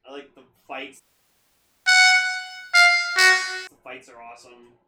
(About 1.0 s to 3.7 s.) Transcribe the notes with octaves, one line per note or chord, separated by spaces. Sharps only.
F#5
F5
F#4